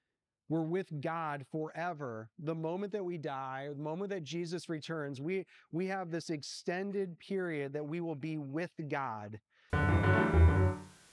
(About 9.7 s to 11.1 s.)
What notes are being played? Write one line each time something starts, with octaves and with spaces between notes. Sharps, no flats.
F#2 D3
F#2
G2 E3
D3 F#3
A3
E3 G3
E2 E3 G3
F#2 D3
F#3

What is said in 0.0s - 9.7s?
We're with God forever. The moment that we die, the moment that Jesus returns, we, we have this extended period that we will be with God.